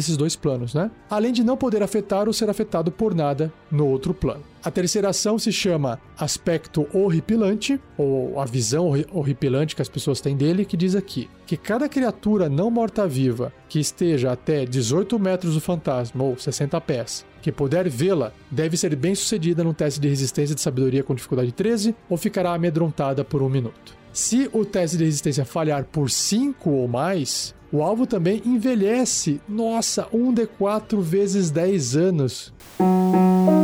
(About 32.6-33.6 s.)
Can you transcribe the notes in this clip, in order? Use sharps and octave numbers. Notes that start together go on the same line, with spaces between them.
F#3
F#3
D#4